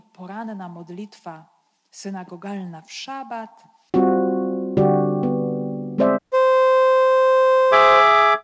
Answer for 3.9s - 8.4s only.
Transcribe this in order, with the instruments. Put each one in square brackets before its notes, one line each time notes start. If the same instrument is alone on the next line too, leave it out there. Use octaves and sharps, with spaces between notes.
[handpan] G3 C4 F4 F#4
D3 G3 F#4 G4 D5
B3
G#3 C4 G#4 C5 D5 E5
[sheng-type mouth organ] C5
[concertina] G#4 E5 D6